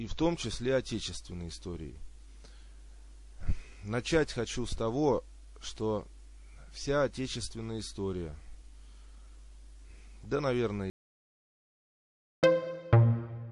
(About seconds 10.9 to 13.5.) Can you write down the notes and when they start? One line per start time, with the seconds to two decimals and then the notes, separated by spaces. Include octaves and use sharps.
12.43 E3 C5
12.93 A#2